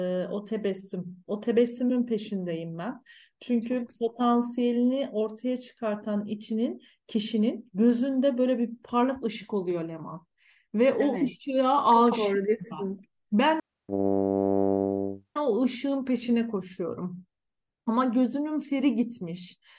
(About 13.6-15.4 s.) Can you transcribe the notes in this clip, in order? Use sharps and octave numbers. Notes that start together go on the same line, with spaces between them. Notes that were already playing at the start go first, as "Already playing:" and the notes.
G2